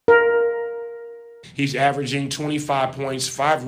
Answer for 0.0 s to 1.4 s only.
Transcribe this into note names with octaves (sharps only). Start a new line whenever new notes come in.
A#4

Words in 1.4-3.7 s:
he's averaging 25 points, five